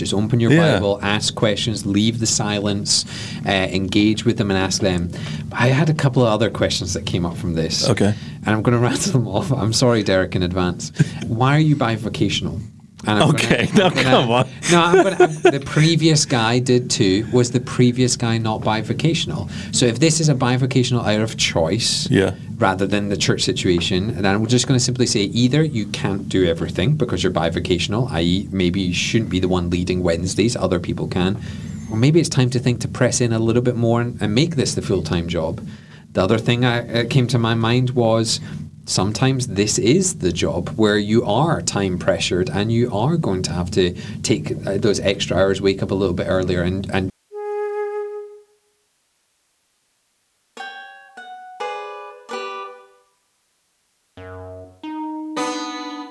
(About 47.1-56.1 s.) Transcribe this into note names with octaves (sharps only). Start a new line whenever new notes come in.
G#4
C#5 G5
F#5
G#4 B4 C5 D5
G4 B4 D5
F#2
D#4
B3 D4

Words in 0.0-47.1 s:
Just open your Yeah. Bible, ask questions, leave the silence, uh, engage with them, and ask them. I had a couple of other questions that came up from this. Okay. And I'm going to rattle them off. I'm sorry, Derek, in advance. Why are you bivocational? And Okay, now come on. No, gonna, the previous guy did too. Was the previous guy not bivocational? So if this is a bivocational out of choice, Yeah. rather than the church situation, then I'm just going to simply say either you can't do everything because you're bivocational, i.e., maybe you shouldn't be the one leading Wednesdays, other people can, or maybe it's time to think to press in a little bit more and, and make this the full time job. The other thing I, that came to my mind was sometimes this is the job where you are time pressured and you are going to have to take uh, those extra hours, wake up a little bit earlier and, and